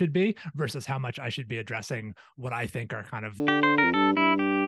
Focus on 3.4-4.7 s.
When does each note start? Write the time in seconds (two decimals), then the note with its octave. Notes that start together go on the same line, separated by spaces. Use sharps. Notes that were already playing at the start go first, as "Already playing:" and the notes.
Already playing: D3
3.48 G4
3.63 C5
3.78 A#4
3.84 F2
3.94 G2 A4
4.16 G2 E4
4.39 G4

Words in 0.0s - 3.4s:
should be versus how much I should be addressing what I think are kind of